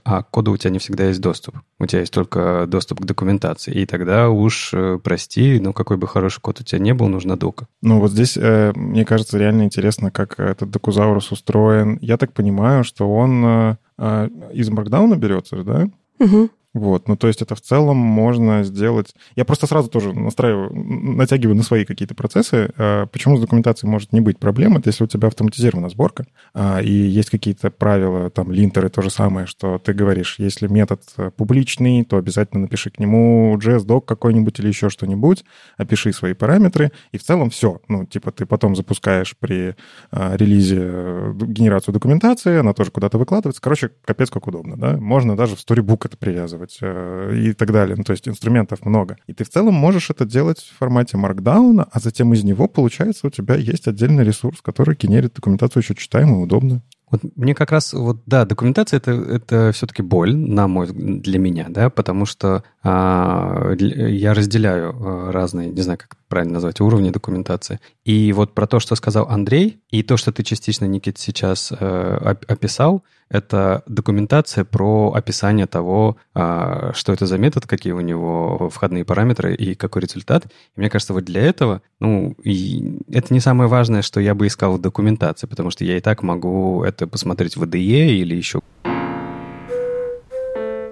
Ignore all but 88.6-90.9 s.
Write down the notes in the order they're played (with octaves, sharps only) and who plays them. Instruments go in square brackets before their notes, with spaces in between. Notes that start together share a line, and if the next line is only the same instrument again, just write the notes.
[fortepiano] F2 A#2 C#3
[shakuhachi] B4
C5
[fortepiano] A3